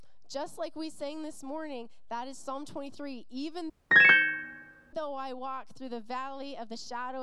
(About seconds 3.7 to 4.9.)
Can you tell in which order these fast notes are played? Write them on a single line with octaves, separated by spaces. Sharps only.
A#6 G#6 E7 C#7 G6